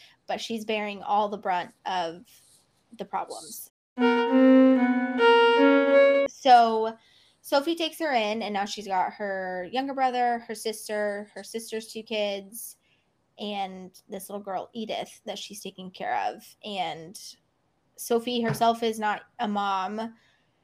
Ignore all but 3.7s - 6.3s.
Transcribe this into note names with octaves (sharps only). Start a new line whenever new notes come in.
B3 A#4
C4
B3
A#4
C#4
C#5